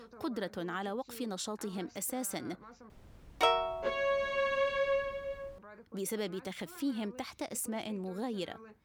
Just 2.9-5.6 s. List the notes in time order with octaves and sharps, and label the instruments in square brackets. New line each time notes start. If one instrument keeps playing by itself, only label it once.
[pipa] F#4 A#4 E5
[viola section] C#5